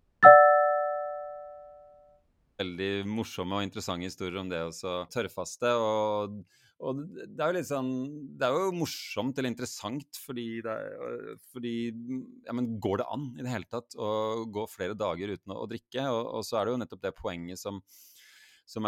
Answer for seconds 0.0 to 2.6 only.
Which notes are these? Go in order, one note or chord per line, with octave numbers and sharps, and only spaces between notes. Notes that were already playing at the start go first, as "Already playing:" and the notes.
D5 F#5 E6 A6